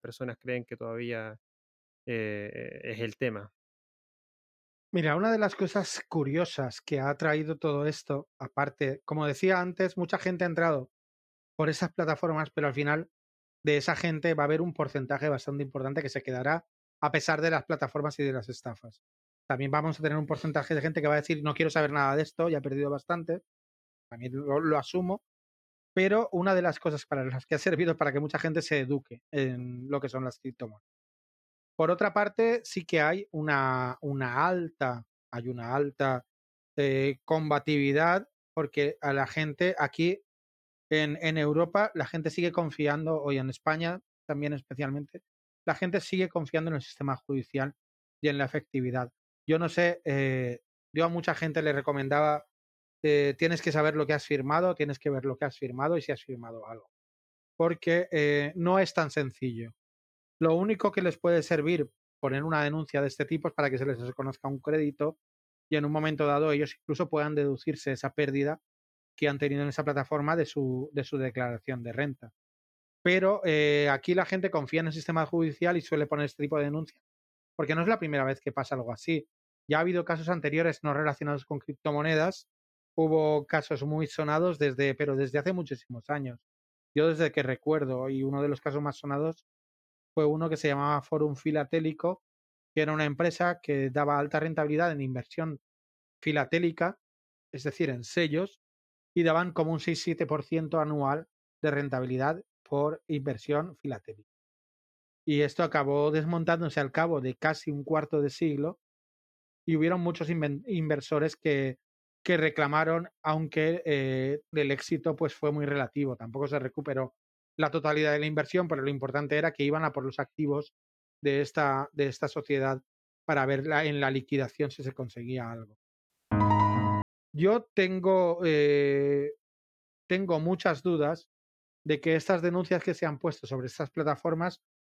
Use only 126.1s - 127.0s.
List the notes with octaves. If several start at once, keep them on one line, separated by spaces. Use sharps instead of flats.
G#2
B5
A#5
B5
G#2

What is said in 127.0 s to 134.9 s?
Yo tengo, eh, tengo muchas dudas de que estas denuncias que se han puesto sobre estas plataformas